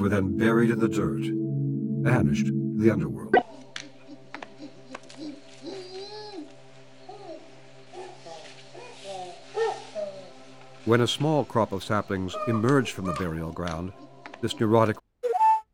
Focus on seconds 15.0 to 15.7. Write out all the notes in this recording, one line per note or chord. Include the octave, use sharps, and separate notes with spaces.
B4
A#4
F#5
A5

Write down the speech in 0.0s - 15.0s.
were then buried in the dirt, banished to the underworld. When a small crop of saplings emerged from the burial ground, this neurotic